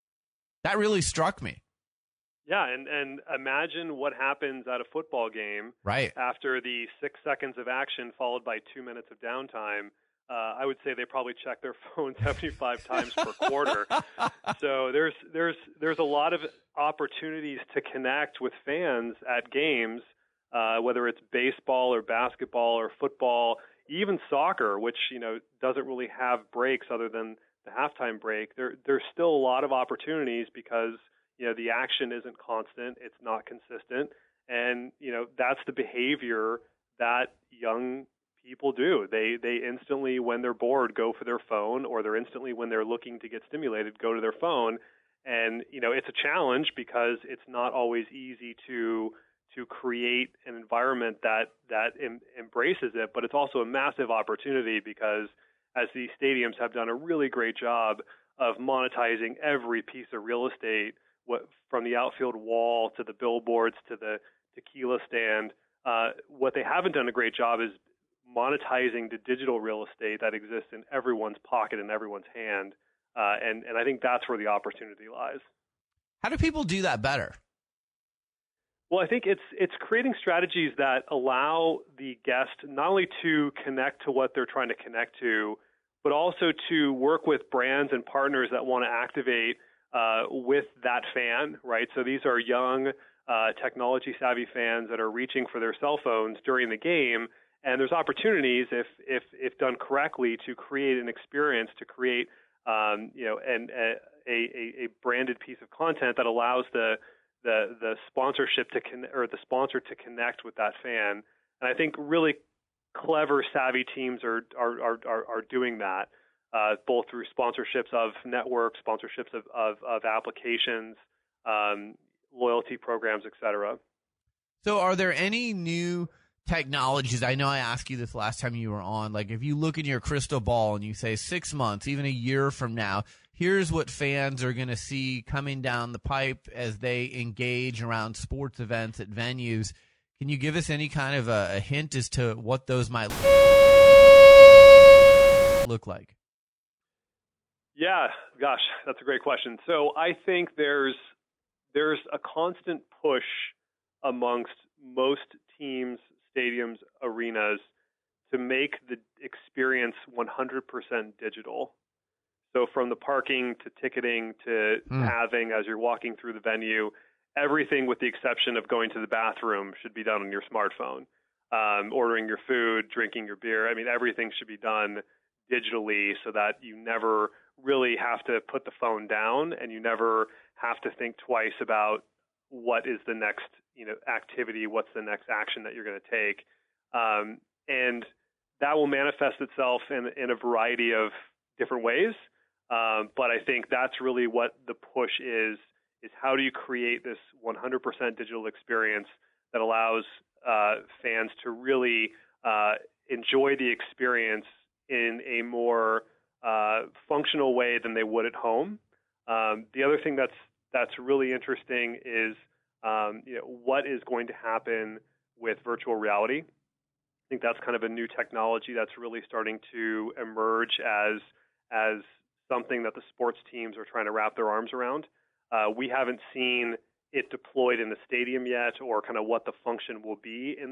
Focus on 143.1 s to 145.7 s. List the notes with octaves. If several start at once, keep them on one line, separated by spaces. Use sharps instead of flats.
C#5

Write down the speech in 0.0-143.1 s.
That really struck me. Yeah, and and imagine what happens at a football game right after the six seconds of action followed by two minutes of downtime uh, I would say they probably check their phone 75 times per quarter. So there's there's there's a lot of opportunities to connect with fans at games, uh, whether it's baseball or basketball or football, even soccer, which you know doesn't really have breaks other than the halftime break. There there's still a lot of opportunities because you know the action isn't constant, it's not consistent, and you know that's the behavior that young people do. They they instantly when they're bored go for their phone or they're instantly when they're looking to get stimulated go to their phone and you know it's a challenge because it's not always easy to to create an environment that that em, embraces it but it's also a massive opportunity because as these stadiums have done a really great job of monetizing every piece of real estate what from the outfield wall to the billboards to the tequila stand uh, what they haven't done a great job is monetizing the digital real estate that exists in everyone's pocket and everyone's hand. Uh, and, and I think that's where the opportunity lies. How do people do that better? Well, I think it's it's creating strategies that allow the guest not only to connect to what they're trying to connect to, but also to work with brands and partners that want to activate uh, with that fan, right? So these are young uh, technology savvy fans that are reaching for their cell phones during the game. And there's opportunities, if if if done correctly, to create an experience, to create um, you know, and a, a, a branded piece of content that allows the the the sponsorship to con- or the sponsor to connect with that fan. And I think really clever, savvy teams are are are are, doing that, uh, both through sponsorships of networks, sponsorships of of, of applications, um, loyalty programs, etc. So, are there any new technologies? I know I asked you this last time you were on. Like, if you look in your crystal ball and you say six months, even a year from now, here's what fans are going to see coming down the pipe as they engage around sports events at venues. Can you give us any kind of a, a hint as to what those might